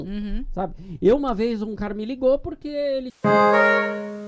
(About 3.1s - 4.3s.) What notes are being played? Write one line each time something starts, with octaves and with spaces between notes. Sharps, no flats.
G#3 G#4 C5
A#4 C#5